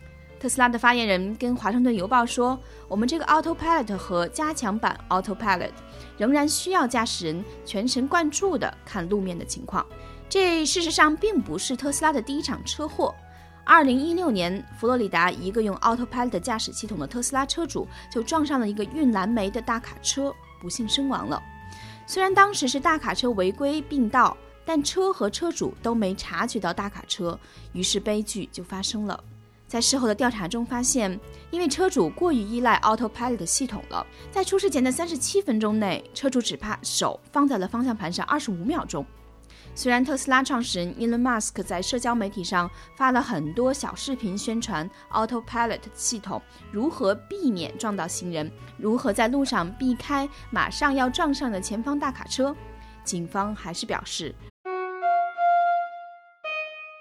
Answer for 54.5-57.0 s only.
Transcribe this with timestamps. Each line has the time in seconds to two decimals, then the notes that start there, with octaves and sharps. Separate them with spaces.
54.66 F#4
55.02 F5
55.37 F5
56.44 D#5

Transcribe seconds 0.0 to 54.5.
特斯拉的发言人跟《华盛顿邮报》说：“我们这个 Autopilot 和加强版 Autopilot 仍然需要驾驶人全神贯注地看路面的情况。这事实上并不是特斯拉的第一场车祸。二零一六年，佛罗里达一个用 Autopilot 驾驶系统的特斯拉车主就撞上了一个运蓝莓的大卡车。”不幸身亡了。虽然当时是大卡车违规并道，但车和车主都没察觉到大卡车，于是悲剧就发生了。在事后的调查中发现，因为车主过于依赖 Autopilot 系统了，在出事前的三十七分钟内，车主只怕手放在了方向盘上二十五秒钟。虽然特斯拉创始人 Elon Musk 在社交媒体上发了很多小视频宣传 Autopilot 系统如何避免撞到行人，如何在路上避开马上要撞上的前方大卡车，警方还是表示